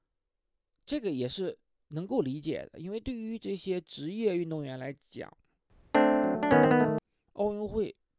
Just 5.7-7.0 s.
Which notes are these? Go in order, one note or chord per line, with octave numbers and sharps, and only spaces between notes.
A3 C4 D4
F#3
D4
D#3 B3 C#4
C4
B3
A3